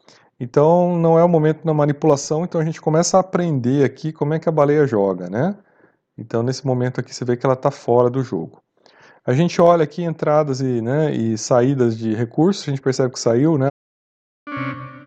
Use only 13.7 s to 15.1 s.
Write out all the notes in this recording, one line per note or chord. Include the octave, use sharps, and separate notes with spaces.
C3 C#4 D4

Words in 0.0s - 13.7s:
Então não é o momento da manipulação, então a gente começa a aprender aqui como é que a baleia joga, né? Então nesse momento aqui você vê que ela está fora do jogo. A gente olha aqui entradas e, né, e saídas de recursos, a gente percebe que saiu, né?